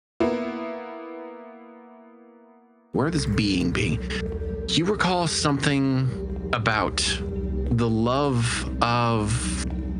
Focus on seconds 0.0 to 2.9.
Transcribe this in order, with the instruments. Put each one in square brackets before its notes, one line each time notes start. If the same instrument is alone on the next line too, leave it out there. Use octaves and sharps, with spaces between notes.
[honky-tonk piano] A#3 B3 E4